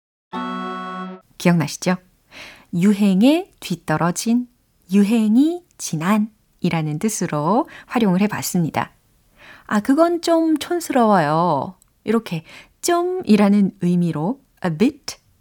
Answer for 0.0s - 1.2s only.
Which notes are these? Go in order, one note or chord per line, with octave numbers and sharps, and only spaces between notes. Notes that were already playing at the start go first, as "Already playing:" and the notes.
F#3 B3 F#4 E5 F#5 A5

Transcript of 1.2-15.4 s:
기억나시죠? 유행에 뒤떨어진, 유행이 지난 이라는 뜻으로 활용을 해 봤습니다. 아, 그건 좀 촌스러워요. 이렇게 좀 이라는 의미로 a bit